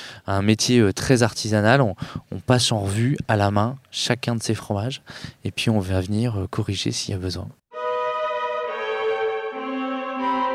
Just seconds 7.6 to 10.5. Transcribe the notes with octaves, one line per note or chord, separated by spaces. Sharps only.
B4 D#5
A4 C#5 G5
C4 C#5
C4 G4 C5 A#5 B5